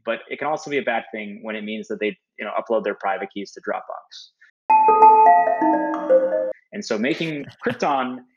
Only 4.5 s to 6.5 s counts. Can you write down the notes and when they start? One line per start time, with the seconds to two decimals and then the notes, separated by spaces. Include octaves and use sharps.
4.70 A5
4.88 A4
5.02 A5
5.26 F5
5.47 E5
5.61 D#4
5.73 D5
5.94 D6
6.10 C5
6.32 D#5